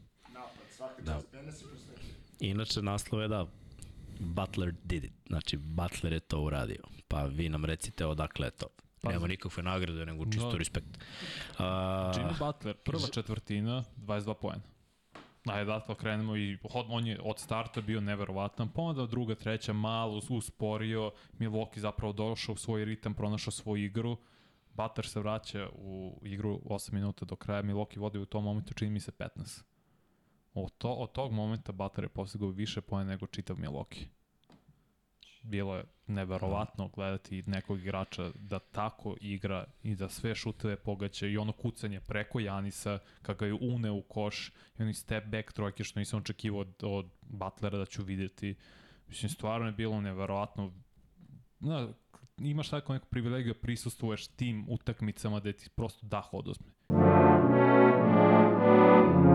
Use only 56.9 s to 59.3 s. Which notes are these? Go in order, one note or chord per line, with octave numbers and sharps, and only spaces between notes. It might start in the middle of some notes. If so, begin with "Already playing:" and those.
Already playing: F#2 D3 F3 A3
B2 A3 C#4
A2 F3 G#3 D4
A2 F#3 B3 D4
F2 C#3 F3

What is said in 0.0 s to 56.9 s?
napad, svaka da. prosvetio. Inače, naslov je da Butler did it. Znači, Butler je to uradio. Pa vi nam recite odakle je to. Pa, Nema nikakve nagrade, nego čisto no. respekt. Uh, Jimmy Butler, prva četvrtina, 22 poena. Ajde, da krenemo i on je od starta bio neverovatan, pa onda druga, treća malo usporio, Milwaukee zapravo došao u svoj ritam, pronašao svoju igru, Butler se vraća u igru 8 minuta do kraja, Milwaukee vodi u tom momentu, čini mi se 15. Od, to, od tog momenta Butler je postigao više poena nego čitav Milwaukee. Bilo je neverovatno gledati nekog igrača da tako igra i da sve šuteve pogaća i ono kucanje preko Janisa, kada ga je une u koš i oni step back trojke što nisam očekivao od, od Butlera da ću videti. Mislim, stvarno je bilo neverovatno na, imaš tako neku privilegiju da prisustuješ tim utakmicama da ti prosto dah odosme.